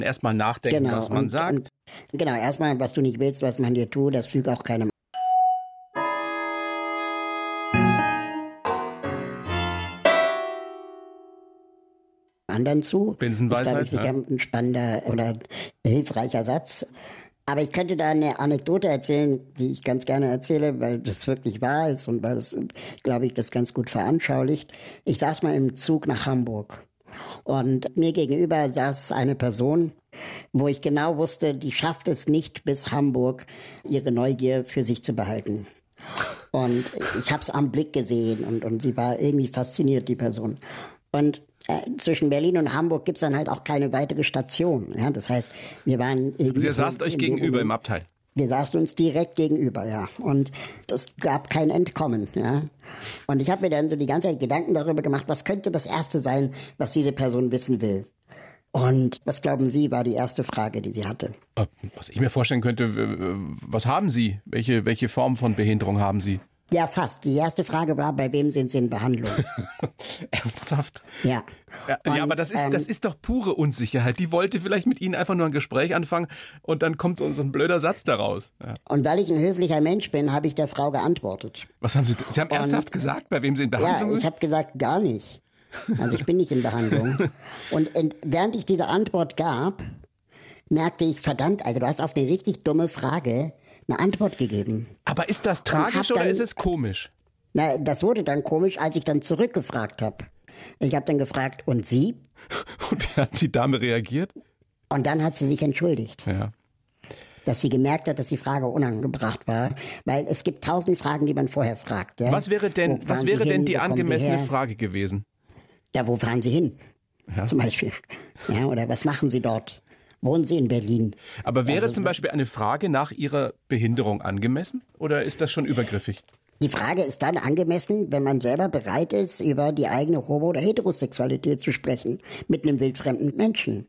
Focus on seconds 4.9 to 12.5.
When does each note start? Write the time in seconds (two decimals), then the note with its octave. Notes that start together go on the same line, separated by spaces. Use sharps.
5.14 F#5
5.95 E4 G#4 D5 A#5
7.74 A#2 F#3 G#5
7.99 D#4
8.65 E2 F#4 A#4 C5
9.03 B1 C#3 C#5
9.46 F2 D#4 F4 A4 F5
10.05 E4 F#4 G4 E5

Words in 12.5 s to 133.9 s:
anderen zu. Binsenweisheit. Das ist, glaube ich, sicher ein spannender oder hilfreicher Satz. Aber ich könnte da eine Anekdote erzählen, die ich ganz gerne erzähle, weil das wirklich wahr ist und weil das, glaube ich, das ganz gut veranschaulicht. Ich saß mal im Zug nach Hamburg und mir gegenüber saß eine Person, wo ich genau wusste, die schafft es nicht bis Hamburg, ihre Neugier für sich zu behalten. Und ich habe es am Blick gesehen und, und sie war irgendwie fasziniert, die Person. Und äh, zwischen Berlin und Hamburg gibt's dann halt auch keine weitere Station. Ja, das heißt, wir waren. Sie saßt euch gegenüber im Abteil. Wir saßen uns direkt gegenüber, ja. Und es gab kein Entkommen, ja. Und ich habe mir dann so die ganze Zeit Gedanken darüber gemacht, was könnte das Erste sein, was diese Person wissen will. Und was glauben Sie, war die erste Frage, die sie hatte? Äh, was ich mir vorstellen könnte, was haben Sie? Welche, welche Form von Behinderung haben Sie? Ja, fast. Die erste Frage war, bei wem sind Sie in Behandlung? Ernsthaft? Ja. Ja, und, ja aber das ist, ähm, das ist doch pure Unsicherheit. Die wollte vielleicht mit Ihnen einfach nur ein Gespräch anfangen und dann kommt so, so ein blöder Satz daraus. Ja. Und weil ich ein höflicher Mensch bin, habe ich der Frau geantwortet. Was haben Sie? Sie haben und, ernsthaft gesagt, bei wem Sie in Behandlung sind? Ja, ich habe gesagt, gar nicht. Also ich bin nicht in Behandlung. Und während ich diese Antwort gab, merkte ich, verdammt, also du hast auf eine richtig dumme Frage eine Antwort gegeben. Aber ist das tragisch oder ist es komisch? Na, das wurde dann komisch, als ich dann zurückgefragt habe. Ich habe dann gefragt, und Sie? Und wie hat die Dame reagiert? Und dann hat sie sich entschuldigt. Ja. Dass sie gemerkt hat, dass die Frage unangebracht war, weil es gibt tausend Fragen, die man vorher fragt. Ja? Was wäre denn, was wäre denn die angemessene Frage gewesen? Ja, wo fahren Sie hin? Ja. Zum Beispiel. Ja, oder was machen Sie dort? Wohnen Sie in Berlin? Aber wäre also, zum Beispiel eine Frage nach Ihrer Behinderung angemessen oder ist das schon übergriffig? Die Frage ist dann angemessen, wenn man selber bereit ist, über die eigene Homo- oder Heterosexualität zu sprechen mit einem wildfremden Menschen.